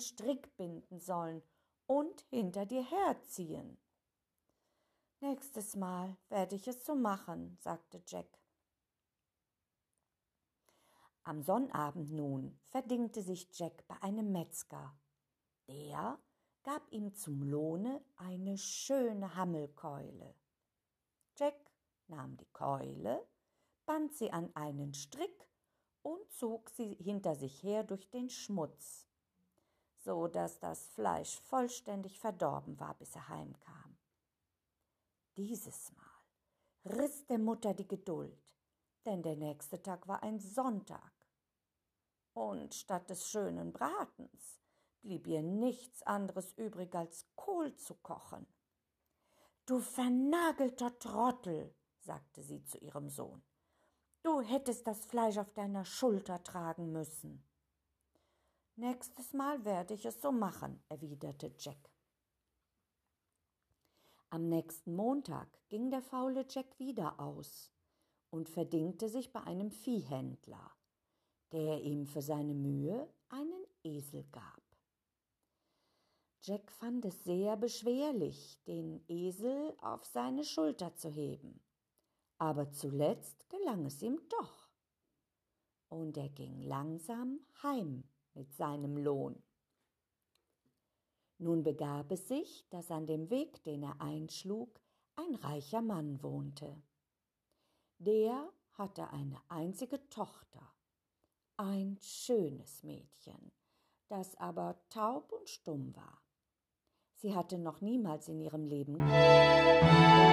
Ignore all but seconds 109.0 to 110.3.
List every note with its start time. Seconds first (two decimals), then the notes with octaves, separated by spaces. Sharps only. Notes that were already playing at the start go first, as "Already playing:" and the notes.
Already playing: D2 D3
109.11 E4 B4 E5 A5
109.82 E2 E3 E4 A4 F#5 A5
110.17 F#3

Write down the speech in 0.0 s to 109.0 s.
Strick binden sollen und hinter dir herziehen. Nächstes Mal werde ich es so machen, sagte Jack. Am Sonnabend nun verdingte sich Jack bei einem Metzger der gab ihm zum Lohne eine schöne Hammelkeule. Jack nahm die Keule, band sie an einen Strick und zog sie hinter sich her durch den Schmutz, so dass das Fleisch vollständig verdorben war, bis er heimkam. Dieses Mal riss der Mutter die Geduld, denn der nächste Tag war ein Sonntag. Und statt des schönen Bratens blieb ihr nichts anderes übrig, als Kohl zu kochen. Du vernagelter Trottel, sagte sie zu ihrem Sohn, du hättest das Fleisch auf deiner Schulter tragen müssen. Nächstes Mal werde ich es so machen, erwiderte Jack. Am nächsten Montag ging der faule Jack wieder aus und verdingte sich bei einem Viehhändler, der ihm für seine Mühe einen Esel gab. Jack fand es sehr beschwerlich, den Esel auf seine Schulter zu heben. Aber zuletzt gelang es ihm doch. Und er ging langsam heim mit seinem Lohn. Nun begab es sich, dass an dem Weg, den er einschlug, ein reicher Mann wohnte. Der hatte eine einzige Tochter, ein schönes Mädchen, das aber taub und stumm war. Sie hatte noch niemals in ihrem Leben